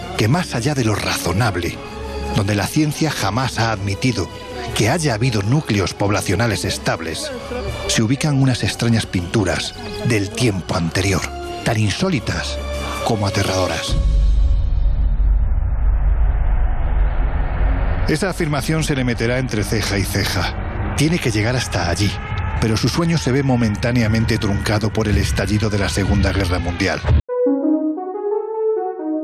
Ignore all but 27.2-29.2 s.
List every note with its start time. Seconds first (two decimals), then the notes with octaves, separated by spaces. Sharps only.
27.29 B4
27.46 C#4
27.63 D#4
27.97 F#4
28.14 G#4
28.31 A4
28.54 A4
28.76 F#4
28.99 D#4